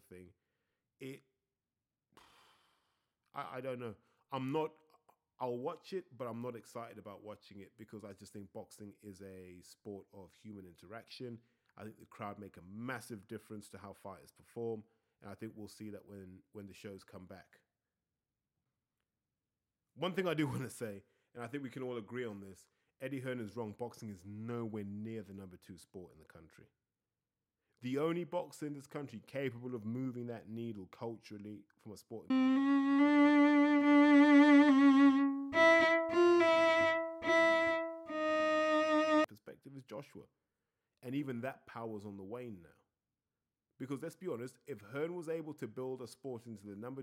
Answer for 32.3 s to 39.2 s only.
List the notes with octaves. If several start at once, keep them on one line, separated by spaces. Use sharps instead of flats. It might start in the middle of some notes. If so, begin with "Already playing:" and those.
Already playing: C4
C#4
D4
D4
C#4
E4
F4
E4
E4
D#4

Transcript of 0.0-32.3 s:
thing. It, I, I don't know. I'm not I'll watch it, but I'm not excited about watching it because I just think boxing is a sport of human interaction. I think the crowd make a massive difference to how fighters perform, and I think we'll see that when when the shows come back. One thing I do want to say, and I think we can all agree on this, Eddie Hearn is wrong. Boxing is nowhere near the number two sport in the country. The only boxer in this country capable of moving that needle culturally from a sporting